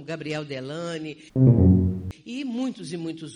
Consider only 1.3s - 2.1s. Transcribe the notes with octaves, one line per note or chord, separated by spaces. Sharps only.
C3
A#2
F#2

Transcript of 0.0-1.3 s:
Gabriel Delane